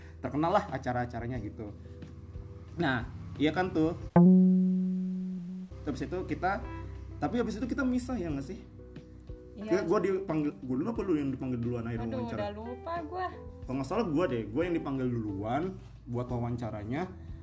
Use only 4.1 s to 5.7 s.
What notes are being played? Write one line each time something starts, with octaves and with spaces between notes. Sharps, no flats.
F3
F#3
F3
F#3